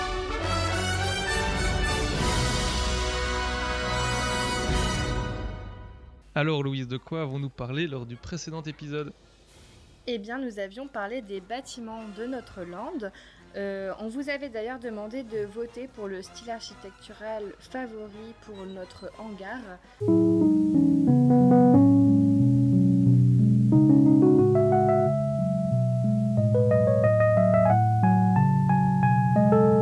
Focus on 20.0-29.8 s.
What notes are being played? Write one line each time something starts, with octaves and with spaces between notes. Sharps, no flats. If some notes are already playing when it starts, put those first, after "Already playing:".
Already playing: A2 G#4
F#3 E4
G#3 D#4
E3 C#4
C#3 B3
B3
F#3
B3
A2 C#4
G#3
B2
F#3
B2
G#3
C#3 D#4
C#4
G#3 D#4
F#4
A2 F#4
E5
G#3 F#5
E5
C#3
F#3
B2
G#3
A2 D#5
B4
F#3 D#5
C#5
A2 D#5
D#5
F#3 E5
E5
G#5
A2 F#5
F#3 G#5
C#3 A5
F#3 G#5
B2 G#5
G#3 D#5
A4